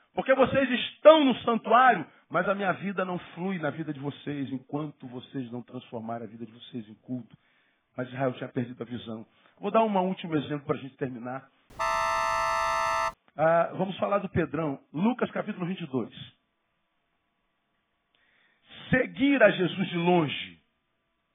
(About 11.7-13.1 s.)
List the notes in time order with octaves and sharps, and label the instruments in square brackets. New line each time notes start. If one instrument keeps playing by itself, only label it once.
[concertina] E5 A5 A#5 C6 D6 D#6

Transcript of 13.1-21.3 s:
Ah, vamos falar do Pedrão. Lucas capítulo 22. Seguir a Jesus de longe